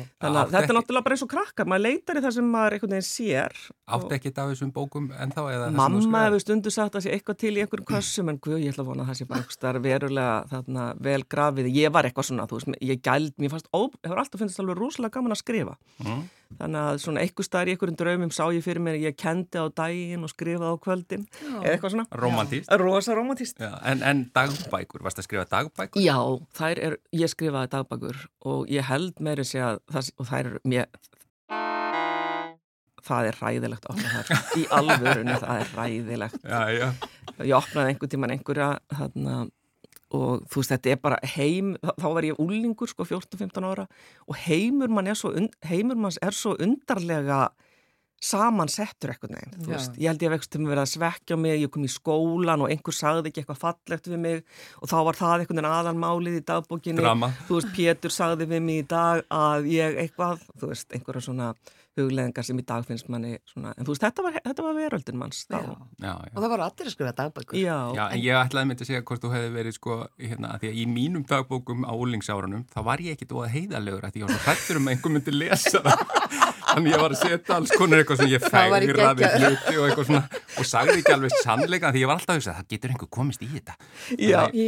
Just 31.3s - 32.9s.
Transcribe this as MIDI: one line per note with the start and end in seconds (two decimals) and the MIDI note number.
31.51 31.89 57
31.51 32.41 63
31.51 32.41 65
31.92 32.48 52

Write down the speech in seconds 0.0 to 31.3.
þannig að þetta er náttúrulega bara eins og krakkar, maður leitar í það sem maður einhvern veginn sér. Átti ekki þetta á þessum bókum en þá eða þessum Mamma hefur stundu sagt að sé eitthvað til í einhverjum kössum en guð, ég ætla að vona sé. Þannig að svona eitthvað starf í einhverjum draumum sá ég fyrir mér að ég kendi á daginn og skrifaði á kvöldin eða eitthvað svona. Romantíst. Rosa romantíst. En, en dagbækur, varst það að skrifa dagbækur? Já, er, ég skrifaði dagbækur og ég held meiri sig að það, og það er, mér,